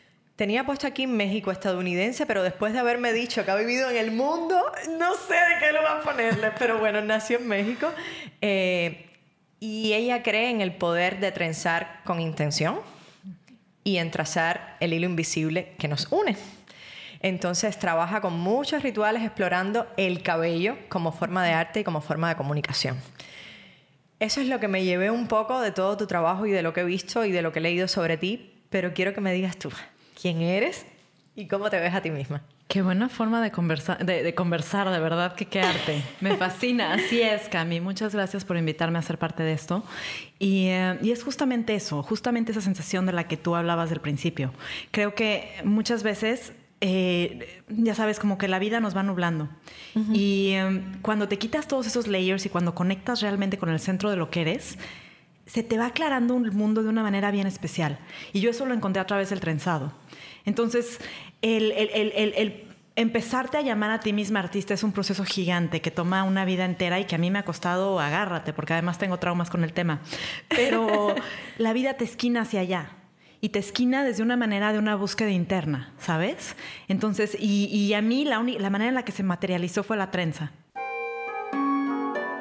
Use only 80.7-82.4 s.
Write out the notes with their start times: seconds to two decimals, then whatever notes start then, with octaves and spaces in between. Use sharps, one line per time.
80.75 A#4 C5 G5
81.27 G4 G#4
81.53 C#4 C#5 A#5 C#6
81.86 A#3 F#4 G#4
82.15 E4 B4 D5 A5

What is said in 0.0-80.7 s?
Tenía puesto aquí México estadounidense, pero después de haberme dicho que ha vivido en el mundo, no sé de qué lo va a ponerle, pero bueno, nació en México. Eh, y ella cree en el poder de trenzar con intención y en trazar el hilo invisible que nos une. Entonces trabaja con muchos rituales explorando el cabello como forma de arte y como forma de comunicación. Eso es lo que me llevé un poco de todo tu trabajo y de lo que he visto y de lo que he leído sobre ti, pero quiero que me digas tú, quién eres y cómo te ves a ti misma. Qué buena forma de conversar, de, conversar, de verdad que qué arte. Me fascina. Así es, Cami. Muchas gracias por invitarme a ser parte de esto. Y, eh, y, es justamente eso, justamente esa sensación de la que tú hablabas del principio. Creo que muchas veces, eh, ya sabes, como que la vida nos va nublando. Y eh, cuando te quitas todos esos layers y cuando conectas realmente con el centro de lo que eres, se te va aclarando un mundo de una manera bien especial. Y yo eso lo encontré a través del trenzado. Entonces, el, empezarte a llamar a ti misma artista es un proceso gigante que toma una vida entera y que a mí me ha costado agárrate, porque además tengo traumas con el tema. Pero la vida te esquina hacia allá. Y te esquina desde una manera de una búsqueda interna, ¿sabes? Entonces, y, a mí la, la manera en la que se materializó fue la trenza